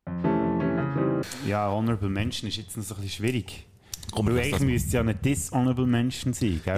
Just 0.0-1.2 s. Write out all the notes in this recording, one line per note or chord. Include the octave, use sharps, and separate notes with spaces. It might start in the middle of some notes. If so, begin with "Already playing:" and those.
F2
C3 E3 A3 C#4
F2
C3 E3 A3 C#4
C#3
E3 G3 C4 D#4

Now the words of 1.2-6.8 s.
ja, Honorable Menschen ist jetzt noch so ein bisschen schwierig. Komm, Weil eigentlich müsste ja ein Dishonorable Menschen sein, gell?